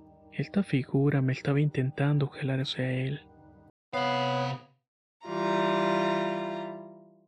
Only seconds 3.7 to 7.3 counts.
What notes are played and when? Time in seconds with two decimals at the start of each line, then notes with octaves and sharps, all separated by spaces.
3.94 C3 B3 C#5 F5
5.27 E3 G3 F4 A#5